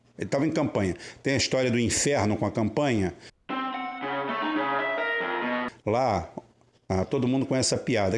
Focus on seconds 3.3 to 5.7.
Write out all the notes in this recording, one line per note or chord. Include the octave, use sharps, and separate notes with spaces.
C4
F#5
C#3
A3
D#4
C#3
E5
A#4
F2
B2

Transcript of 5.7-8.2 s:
lá. Ah, todo mundo conhece a piada.